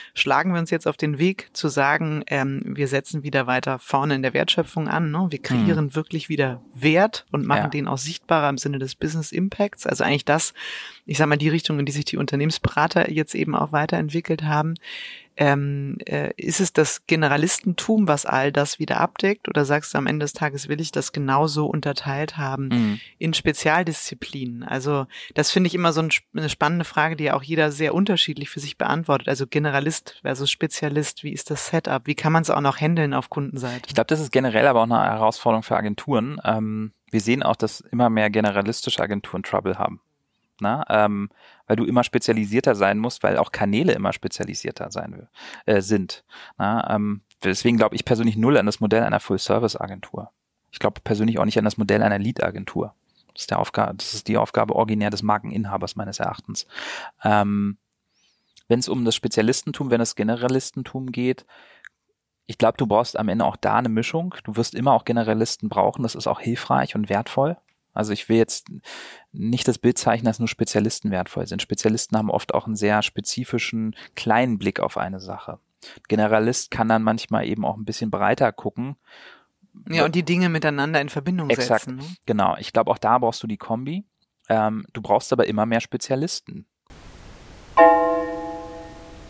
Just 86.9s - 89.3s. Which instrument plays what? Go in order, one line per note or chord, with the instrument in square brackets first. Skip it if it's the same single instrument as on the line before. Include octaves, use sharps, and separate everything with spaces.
[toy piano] D#4 E4 B4 E5 G#5 C6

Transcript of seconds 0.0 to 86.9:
schlagen wir uns jetzt auf den Weg zu sagen, ähm, wir setzen wieder weiter vorne in der Wertschöpfung an. Ne? Wir kreieren mhm. wirklich wieder Wert und machen ja. den auch sichtbarer im Sinne des Business Impacts. Also eigentlich das, ich sage mal, die Richtung, in die sich die Unternehmensberater jetzt eben auch weiterentwickelt haben ähm, äh, ist es das Generalistentum, was all das wieder abdeckt? Oder sagst du am Ende des Tages will ich das genauso unterteilt haben mhm. in Spezialdisziplinen? Also das finde ich immer so ein, eine spannende Frage, die ja auch jeder sehr unterschiedlich für sich beantwortet. Also Generalist versus Spezialist, wie ist das Setup? Wie kann man es auch noch handeln auf Kundenseite? Ich glaube, das ist generell aber auch eine Herausforderung für Agenturen. Ähm, wir sehen auch, dass immer mehr generalistische Agenturen Trouble haben ne? ähm, weil du immer spezialisierter sein musst, weil auch Kanäle immer spezialisierter sein äh, sind. Ne? Ähm, deswegen glaube ich persönlich null an das Modell einer Full-Service-Agentur. Ich glaube persönlich auch nicht an das Modell einer Lead-Agentur. Das ist das ist die Aufgabe originär des Markeninhabers meines Erachtens. Ähm, wenn es um das Spezialistentum, wenn es Generalistentum geht, ich glaube, du brauchst am Ende auch da eine Mischung. Du wirst immer auch Generalisten brauchen. Das ist auch hilfreich und wertvoll. Also ich will jetzt nicht das Bild zeichnen, dass nur Spezialisten wertvoll sind. Spezialisten haben oft auch einen sehr spezifischen, kleinen Blick auf eine Sache. Generalist kann dann manchmal eben auch ein bisschen breiter gucken. Ja, und die Dinge miteinander in Verbindung Exakt, setzen. Ne? Genau. Ich glaube, auch da brauchst du die Kombi. Ähm, du brauchst aber immer mehr Spezialisten.